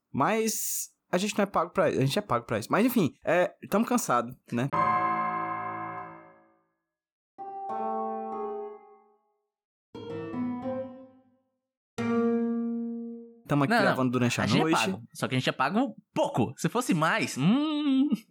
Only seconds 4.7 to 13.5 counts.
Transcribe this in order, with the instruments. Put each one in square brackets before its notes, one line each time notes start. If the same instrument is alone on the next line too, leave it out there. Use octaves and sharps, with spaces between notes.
[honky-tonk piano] A1 C6
[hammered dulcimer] G4
A3
G#4
[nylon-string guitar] A#4
E3
B3
C4
[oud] A#3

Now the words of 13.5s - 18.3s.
Tamo aqui Não, não. gravando durante a, A gente é noite. pago. Só que a gente é pago pouco. Se fosse mais, hum.